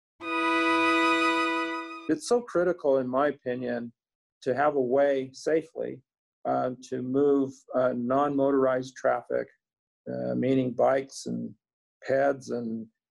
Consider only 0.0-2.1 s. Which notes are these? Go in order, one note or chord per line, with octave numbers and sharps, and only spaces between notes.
E4 B4 D#6